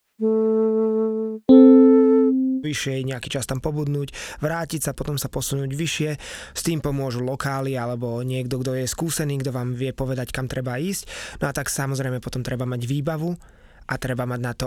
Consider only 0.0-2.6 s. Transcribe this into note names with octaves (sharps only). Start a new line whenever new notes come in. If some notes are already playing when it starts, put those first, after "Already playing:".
A3
C4 A4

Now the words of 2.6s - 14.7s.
vyššej, nejaký čas tam pobudnúť, vrátiť sa, potom sa posunúť vyššie. S tým pomôžu lokály alebo niekto, kto je skúsený, kto vám vie povedať, kam treba ísť. No a tak samozrejme potom treba mať výbavu, a treba mať na to